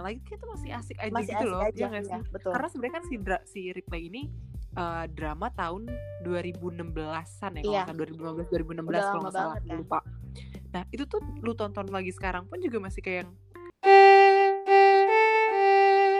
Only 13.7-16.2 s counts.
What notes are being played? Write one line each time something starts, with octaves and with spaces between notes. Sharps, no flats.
G4
G4
A4
G4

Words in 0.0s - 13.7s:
lagi kayak itu masih asik aja masih gitu asik loh aja iya ya, sih? betul karena sebenarnya kan si dra- si replay ini eh, drama tahun 2016-an ya kalau Iya. salah 2015 2016 Udah kalau nggak salah kan. lupa nah itu tuh lu tonton lagi sekarang pun juga masih kayak yang